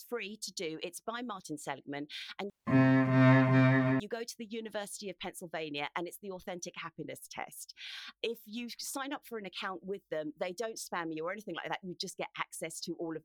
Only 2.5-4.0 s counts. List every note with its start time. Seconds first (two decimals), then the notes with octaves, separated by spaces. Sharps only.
2.69 C3
3.11 C3
3.51 C3